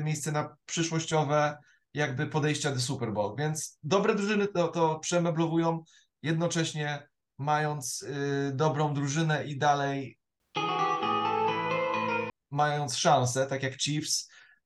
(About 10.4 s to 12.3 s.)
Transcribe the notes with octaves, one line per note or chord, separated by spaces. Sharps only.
E3 G#4
F#4
G4
A2 G#4
A4
E3 B4
C5
A2 B4
A#4